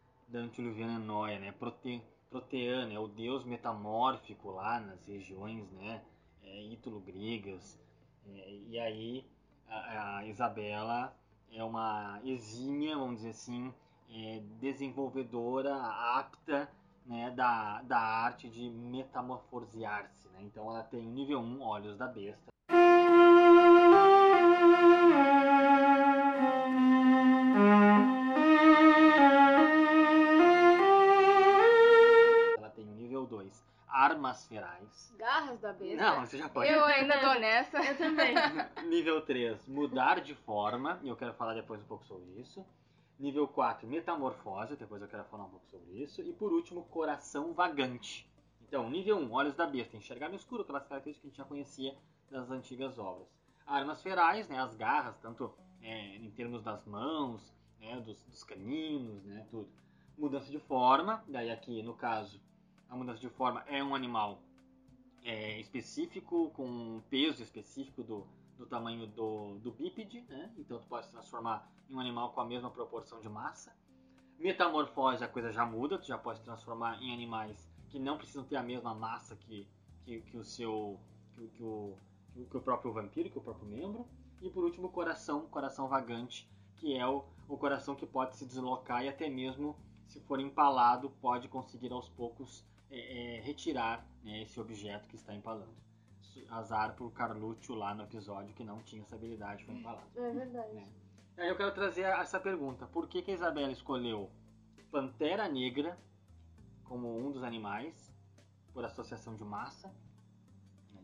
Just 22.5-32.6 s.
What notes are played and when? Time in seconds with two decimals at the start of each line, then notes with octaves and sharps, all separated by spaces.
22.71 F4
23.11 F4
23.92 G4
24.32 F4
25.14 C#4
26.35 C4
26.75 C4
27.56 G#3
27.96 C4
28.36 D#4
29.18 C#4
29.58 D#4
30.39 F4
30.79 G4
31.60 A#4